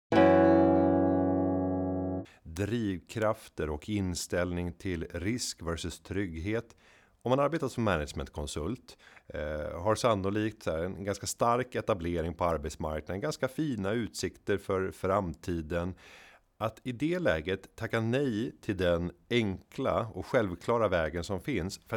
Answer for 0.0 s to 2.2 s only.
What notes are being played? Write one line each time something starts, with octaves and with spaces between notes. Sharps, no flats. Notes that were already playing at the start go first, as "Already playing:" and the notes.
F#2 E3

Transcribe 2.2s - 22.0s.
drivkrafter och inställning till risk versus trygghet. Om man arbetar som managementkonsult eh, har sannolikt här, en ganska stark etablering på arbetsmarknaden, ganska fina utsikter för framtiden. Att i det läget tacka nej till den enkla och självklara vägen som finns för